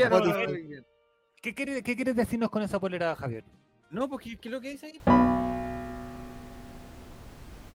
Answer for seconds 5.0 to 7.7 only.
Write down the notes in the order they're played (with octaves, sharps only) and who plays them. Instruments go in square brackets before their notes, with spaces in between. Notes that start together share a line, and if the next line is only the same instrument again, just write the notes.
[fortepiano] B1 B5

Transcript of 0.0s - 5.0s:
¿Qué quieres, ¿Qué quieres decirnos con esa polera, Javier? No, porque ¿qué es lo que dice ahí?